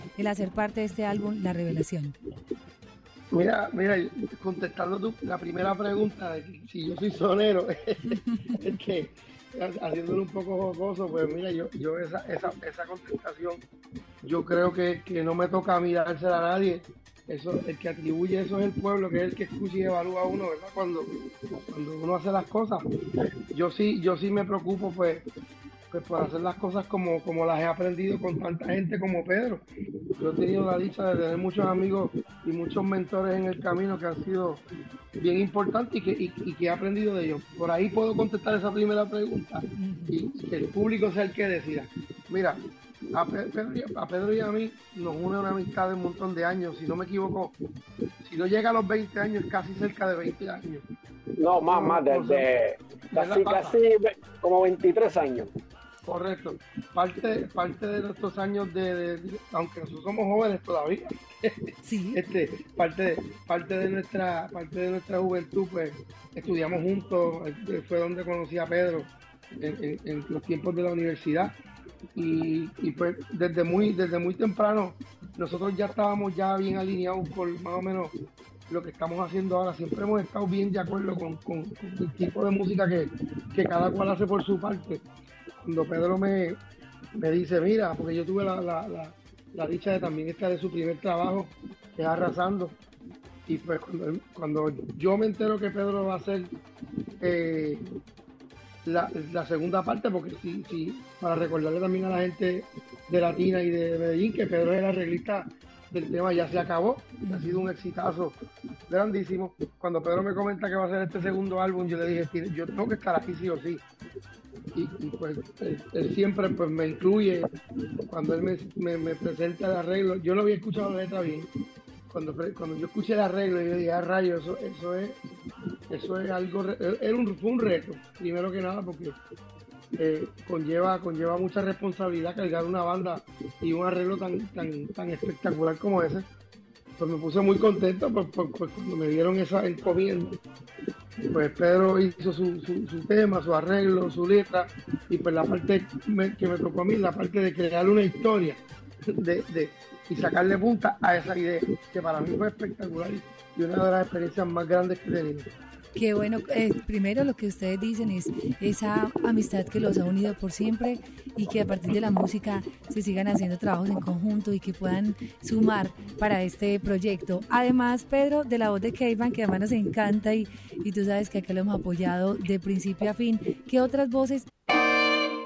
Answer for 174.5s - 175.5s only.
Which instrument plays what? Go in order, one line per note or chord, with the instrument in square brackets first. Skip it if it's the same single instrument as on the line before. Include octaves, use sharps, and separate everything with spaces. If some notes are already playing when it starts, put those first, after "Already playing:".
[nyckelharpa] A#3 C5 [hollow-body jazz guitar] D#4 F#5 [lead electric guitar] D5